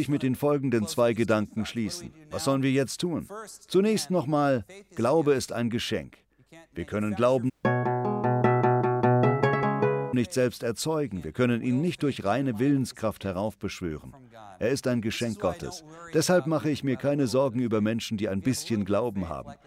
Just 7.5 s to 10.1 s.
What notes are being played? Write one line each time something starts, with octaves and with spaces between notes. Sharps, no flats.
B2 C#5
B2
G#3
B2
B2 E5
B2
B2
B2
C#3 E5
C#3 C#5
E5
G#3 C#5
C#3 B4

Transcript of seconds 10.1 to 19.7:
nicht selbst erzeugen, wir können ihn nicht durch reine Willenskraft heraufbeschwören. Er ist ein Geschenk Gottes. Deshalb mache ich mir keine Sorgen über Menschen, die ein bisschen Glauben haben.